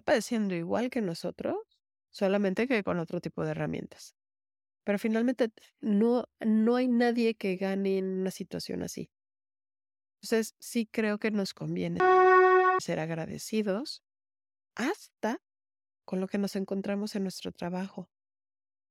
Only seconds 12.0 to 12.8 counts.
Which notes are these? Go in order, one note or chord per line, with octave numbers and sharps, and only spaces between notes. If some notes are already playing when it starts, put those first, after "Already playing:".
Already playing: F#4